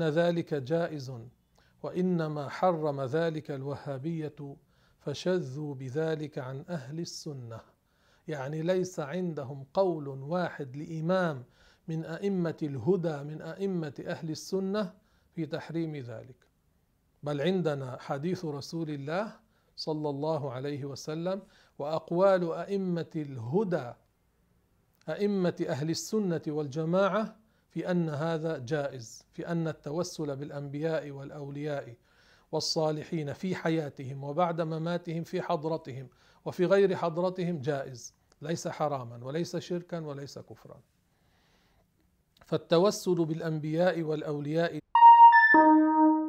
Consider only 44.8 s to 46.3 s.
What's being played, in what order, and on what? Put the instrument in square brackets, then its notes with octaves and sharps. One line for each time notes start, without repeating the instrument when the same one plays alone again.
[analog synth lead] A#5
A6
D#4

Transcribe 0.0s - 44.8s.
ذلك جائز وإنما حرم ذلك الوهابية فشذوا بذلك عن أهل السنة. يعني ليس عندهم قول واحد لإمام من أئمة الهدى من أئمة أهل السنة في تحريم ذلك. بل عندنا حديث رسول الله صلى الله عليه وسلم وأقوال أئمة الهدى أئمة أهل السنة والجماعة في أن هذا جائز في أن التوسل بالأنبياء والأولياء. والصالحين في حياتهم وبعد مماتهم في حضرتهم وفي غير حضرتهم جائز ليس حراما وليس شركا وليس كفرا. فالتوسل بالأنبياء والأولياء